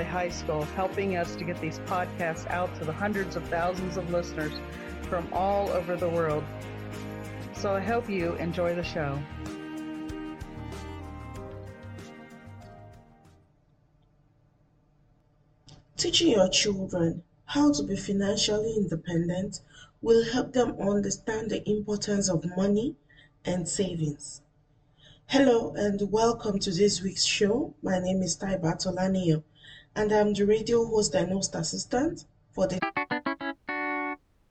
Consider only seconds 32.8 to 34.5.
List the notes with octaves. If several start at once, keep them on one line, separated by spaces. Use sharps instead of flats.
E4 G4
D4 F#4
B3 D4
C#4 E4
C#4 E4
D4 F#4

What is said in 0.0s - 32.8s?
High School helping us to get these podcasts out to the hundreds of thousands of listeners from all over the world. So I hope you enjoy the show. Teaching your children how to be financially independent will help them understand the importance of money and savings. Hello and welcome to this week's show. My name is Taibat Olaniyan and I'm the radio host and host assistant for the